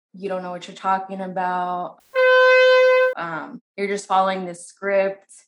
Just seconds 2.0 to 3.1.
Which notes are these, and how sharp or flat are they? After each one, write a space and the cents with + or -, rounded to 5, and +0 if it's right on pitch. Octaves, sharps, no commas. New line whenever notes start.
C5 -40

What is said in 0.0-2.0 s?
you don't know what you're talking about.